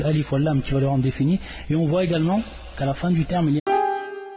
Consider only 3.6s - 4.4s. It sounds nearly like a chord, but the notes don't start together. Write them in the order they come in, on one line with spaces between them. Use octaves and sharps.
G4 G5 G#4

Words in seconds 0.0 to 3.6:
alif ou lam qui va le rendre défini. Et on voit également qu'à la fin du terme il y